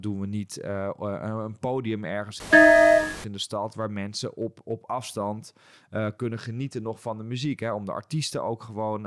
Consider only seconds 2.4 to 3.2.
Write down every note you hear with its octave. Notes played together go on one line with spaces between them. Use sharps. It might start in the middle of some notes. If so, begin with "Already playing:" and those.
D#4 D#5 E5 G#6 A6